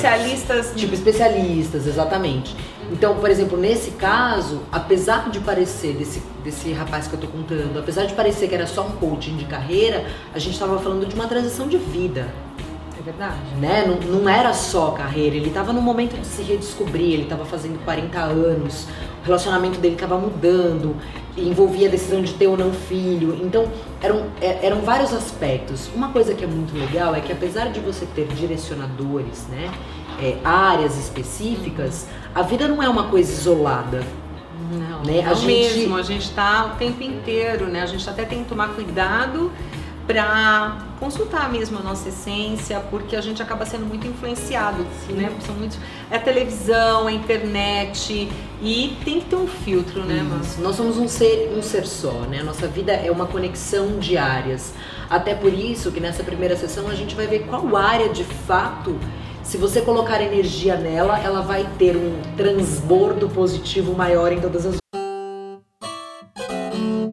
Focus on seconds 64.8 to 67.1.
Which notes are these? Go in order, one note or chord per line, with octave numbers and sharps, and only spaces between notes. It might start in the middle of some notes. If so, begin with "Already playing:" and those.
G3
E4 D5 E5 C#6
B4 C5 F#5 G#5
B1 C4 E5 F#5 D#6
D3 F#3 A3